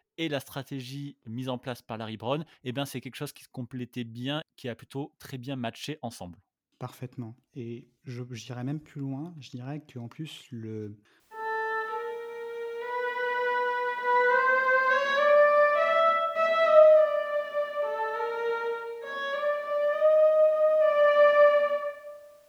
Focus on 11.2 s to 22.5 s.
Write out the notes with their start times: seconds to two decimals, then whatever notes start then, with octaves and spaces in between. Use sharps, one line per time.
11.34 A4
11.93 A#4
12.82 B4
14.01 B4
14.30 C5
14.90 C#5
15.18 D5
15.78 E5
16.37 E5
16.67 D#5
16.96 D5
17.85 A4
18.15 A#4
19.03 C#5
19.33 D5
19.63 D5
19.92 D#5
20.51 D#5
20.81 D5